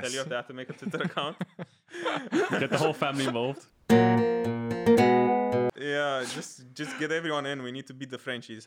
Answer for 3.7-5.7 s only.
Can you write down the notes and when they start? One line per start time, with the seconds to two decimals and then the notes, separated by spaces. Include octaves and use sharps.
3.89 A#2 F#3 A#3
4.17 F3
4.44 A#2
4.71 F3
4.86 A#3
4.97 B2 G#3 B3
5.52 B2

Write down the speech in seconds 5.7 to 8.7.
yeah, just just get everyone in. We need to beat the Frenchies.